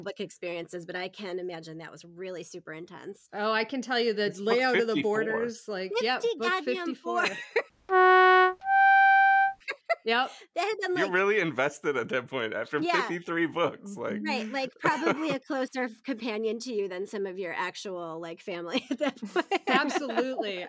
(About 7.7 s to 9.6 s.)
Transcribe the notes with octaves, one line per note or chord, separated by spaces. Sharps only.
F#4
G5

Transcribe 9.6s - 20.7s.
yep. That had been like, you're really invested at that point after yeah, 53 books like right like probably a closer companion to you than some of your actual like family at that point. Absolutely.